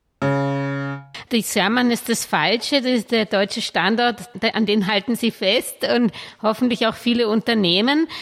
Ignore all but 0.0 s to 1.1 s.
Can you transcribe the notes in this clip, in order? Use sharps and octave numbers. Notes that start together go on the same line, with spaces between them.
C#3